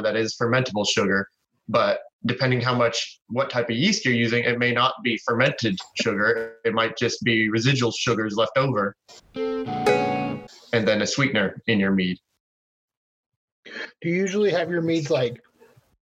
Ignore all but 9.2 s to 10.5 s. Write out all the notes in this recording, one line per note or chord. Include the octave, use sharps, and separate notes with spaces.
C4 A4
A#2 D3 G#3 F#5
C#4 G#4 B4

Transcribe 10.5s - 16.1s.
and then a sweetener in your mead do you usually have your meads like